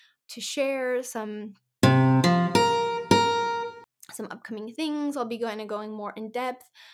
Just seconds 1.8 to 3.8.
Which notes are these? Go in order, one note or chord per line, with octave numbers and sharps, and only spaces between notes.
C3
F3
A#4
A#4